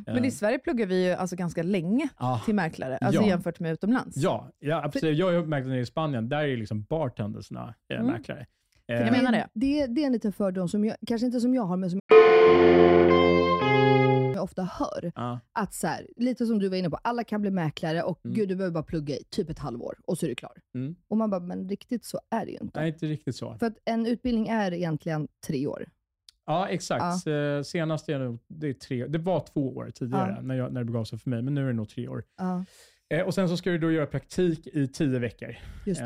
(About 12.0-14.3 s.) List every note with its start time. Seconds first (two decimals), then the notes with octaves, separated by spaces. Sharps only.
12.11 F4 F#4 A4 C5
12.47 F2
13.10 C5
13.61 C3 G#4